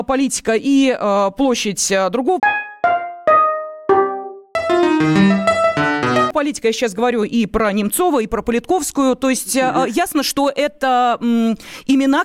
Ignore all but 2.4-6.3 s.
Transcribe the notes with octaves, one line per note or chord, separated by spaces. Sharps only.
G#5
F5
D#5
G4
E5
F4
D#4
D#3
G3
E5
E5
E5
D3
B2
D#5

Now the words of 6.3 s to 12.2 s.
политика. Я сейчас говорю и про Немцова, и про Политковского Покровскую. То есть угу. ясно, что это имена,